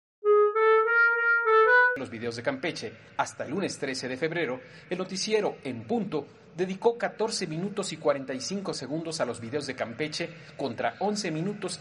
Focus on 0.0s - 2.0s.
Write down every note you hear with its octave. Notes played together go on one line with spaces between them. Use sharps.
G#4
A4
A#4
A#4
A4
B4